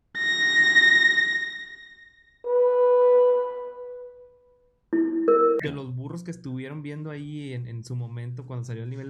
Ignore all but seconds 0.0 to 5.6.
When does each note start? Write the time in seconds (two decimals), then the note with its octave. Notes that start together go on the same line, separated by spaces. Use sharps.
0.19 A#6
2.47 B4
4.93 E4
5.28 A#4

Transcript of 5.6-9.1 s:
de los burros que estuvieron viendo ahí en, en su momento cuando salió el nivel